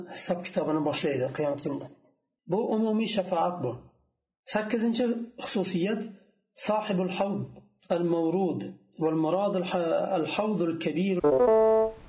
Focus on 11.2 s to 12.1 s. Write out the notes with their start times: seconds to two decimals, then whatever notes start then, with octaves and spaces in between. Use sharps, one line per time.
11.24 D3
11.31 C3
11.39 B3
11.47 A3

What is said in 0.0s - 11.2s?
hisob kitobini boshlaydi qiyomat kunida bu umumiy shafoat bu sakkizinchi xususiyat sohibul havd al mavrud والمراد الحوض الكبير